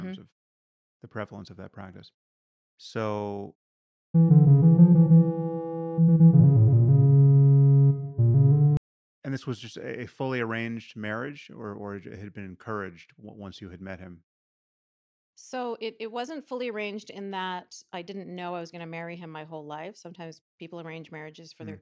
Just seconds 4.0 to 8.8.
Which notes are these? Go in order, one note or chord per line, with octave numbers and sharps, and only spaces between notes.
E3
D3
C#3
E3
F3
E3
E3
E3
E3
C#3
A#2
C#3
A2
C#3
A#2
C#3
A#2
C#3
D3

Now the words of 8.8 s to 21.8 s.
and this was just a a fully arranged marriage, or or it had been encouraged once you had met him. So it, it wasn't fully arranged in that I didn't know I was going to marry him my whole life. Sometimes people arrange marriages for their mm.